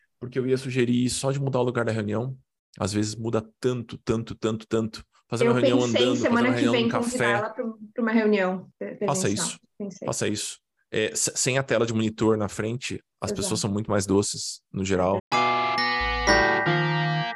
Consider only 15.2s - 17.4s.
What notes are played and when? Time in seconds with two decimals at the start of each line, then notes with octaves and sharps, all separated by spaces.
15.32 B2 E4 F4 G#5 D6 C7
15.78 B3 A#6
16.00 A1
16.27 A2 G3 F#4 A4 G6 A#6 B6
16.66 D#3 F3 A#4 F5